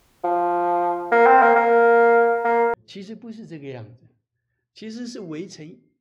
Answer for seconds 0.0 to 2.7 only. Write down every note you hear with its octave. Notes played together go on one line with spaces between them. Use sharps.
F3
A#3
C4
A#3
A#3
A#3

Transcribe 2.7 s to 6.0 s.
其实不是这个样子，其实是围成